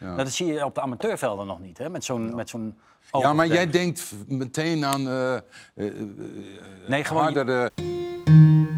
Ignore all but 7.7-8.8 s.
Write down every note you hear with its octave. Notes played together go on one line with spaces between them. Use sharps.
F4
D#3